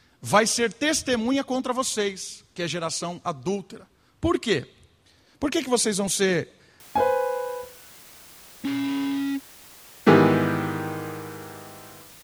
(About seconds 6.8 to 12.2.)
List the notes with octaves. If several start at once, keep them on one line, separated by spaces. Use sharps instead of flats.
B4 C5 G#5
C#4 B5
G#2 D#3 E3 G3 B3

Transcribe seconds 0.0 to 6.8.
vai ser testemunha contra vocês, que é geração adúltera. Por quê? Por que, que vocês vão ser